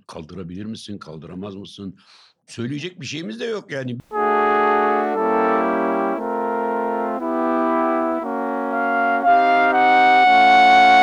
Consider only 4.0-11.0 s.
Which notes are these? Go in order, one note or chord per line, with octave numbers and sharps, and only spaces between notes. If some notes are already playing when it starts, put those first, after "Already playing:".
A3 D4 F#4 G#4
G3 A#3 C#4 E4 G4 A4
A3 C4 F4 A#4
B3 E4 G4
A#3 C#4 F#4
F5
C4 D#4 G4 F5
F#5
A3 C#4 F4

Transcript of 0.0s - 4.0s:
Kaldırabilir misin? Kaldıramaz mısın? Söyleyecek bir şeyimiz de yok yani.